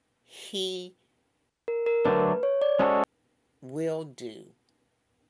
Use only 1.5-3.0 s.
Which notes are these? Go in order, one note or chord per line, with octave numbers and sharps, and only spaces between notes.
A#4
A#4
D3 F#3 A3 D4 B4
C#5
D5
G#3 C#4 F#4 A4 C5 C#5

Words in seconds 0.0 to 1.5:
He